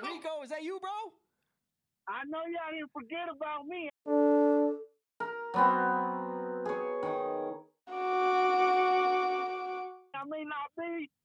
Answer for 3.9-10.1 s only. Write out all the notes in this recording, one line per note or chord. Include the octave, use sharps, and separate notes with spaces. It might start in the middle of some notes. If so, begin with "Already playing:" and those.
D4 A4
A#4
F#3 B3 C4
G#4 C#5
D#3
F#4 D6